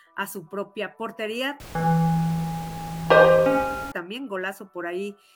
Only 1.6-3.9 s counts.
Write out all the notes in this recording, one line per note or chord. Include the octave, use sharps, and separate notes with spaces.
E3
G4 C5 D#5
C#4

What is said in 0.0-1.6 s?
a su propia portería.